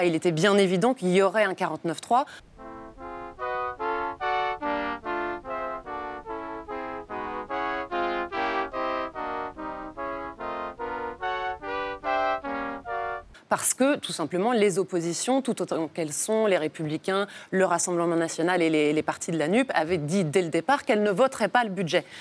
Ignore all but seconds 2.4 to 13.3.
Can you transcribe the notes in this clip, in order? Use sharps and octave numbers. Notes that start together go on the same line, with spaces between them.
A3 C4 E4
C4 F4 G#4
F#4 B4 D#5 F#5
C#4 F4 A4
F#4 A4 D5 F#5
G3 A#3 D4
A3 D4 F4
C4 F4 G#4 C5 E5
A#3 D4 F#4 A4 D5
C#4 E4 A4
C4 E4 G#4
G#3 B3 D#4 F#4 B4
C#4 E4 G#4 C#5 F#5
G#3 C4 F4
A#3 C#4 E4 G4
C4 E4 G4 C5 D#5
A#3 D4 F#4 A#4 D#5
G3 C4 D#4
C#4 E4 G#4 C#5 E5
A3 C4 F4 A#4 D#5
B3 D4 F4 A#4
F#4 A4 C#5 F#5
D4 G4 B4
D4 G4 C5 E5 G5
G3 A#3 C#4
F#4 A#4 D5 F5